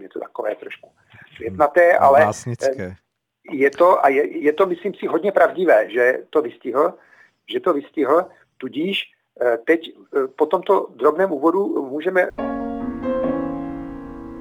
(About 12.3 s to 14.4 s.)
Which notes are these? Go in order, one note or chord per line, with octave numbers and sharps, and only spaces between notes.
A#3 C#4 C#5
A#3
E2
E2 C4 C5
E3 C#4 C#5